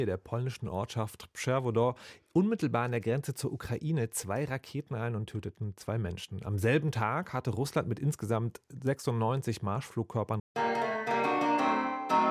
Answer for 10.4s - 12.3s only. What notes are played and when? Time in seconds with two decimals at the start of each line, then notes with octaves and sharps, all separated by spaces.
10.56 A#2 G3 A#3
10.75 A#3
10.82 A3
11.07 A#2 G3 A#3
11.24 D4 F#4
11.41 A#3 D4
11.58 A2 F#3 A3 C4
12.09 A2 F#3 A3 C4 D#4